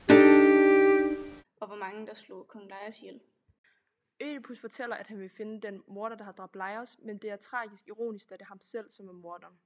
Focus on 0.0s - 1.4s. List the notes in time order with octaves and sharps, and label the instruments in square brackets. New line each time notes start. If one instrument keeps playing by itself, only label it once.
[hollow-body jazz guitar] D4 D#4 A4 [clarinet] G4